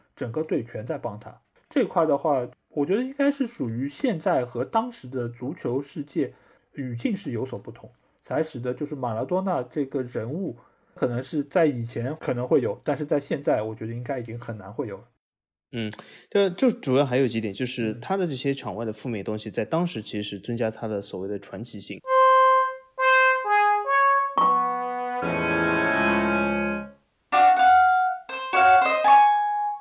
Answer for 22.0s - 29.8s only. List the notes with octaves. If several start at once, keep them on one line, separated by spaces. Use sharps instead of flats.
C5
C5
G#4
C#5
B3 C#6
E2 A2 F3 G#3 C#4
C#2
D4 F#4 F5
F5 F#5
C5
F#4 C#5 F5
C5 D#5
G#5 A5 C#6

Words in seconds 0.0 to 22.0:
整个队全在帮他这块的话，我觉得应该是属于现在和当时的足球世界语境是有所不同，才使得就是马拉多纳这个人物，可能是在以前可能会有，但是在现在，我觉得应该已经很难会有。嗯，这就主要还有几点，就是他的这些场外的负面东西，在当时其实是增加他的所谓的传奇性。